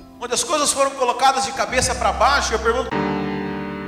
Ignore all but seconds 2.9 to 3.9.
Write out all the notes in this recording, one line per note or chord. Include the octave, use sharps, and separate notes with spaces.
D#2 D3 G3 A#5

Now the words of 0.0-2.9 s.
onde as coisas foram colocadas de cabeça para baixo. Eu pergunto